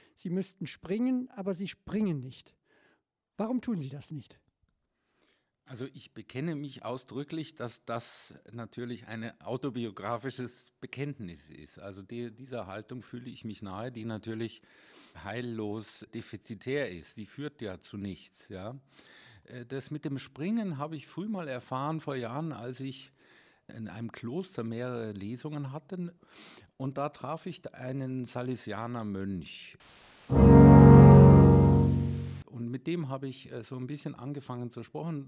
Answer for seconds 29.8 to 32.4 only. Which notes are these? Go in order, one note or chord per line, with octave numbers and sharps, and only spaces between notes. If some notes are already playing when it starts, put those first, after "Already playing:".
C#2 F#2 C#3 A#3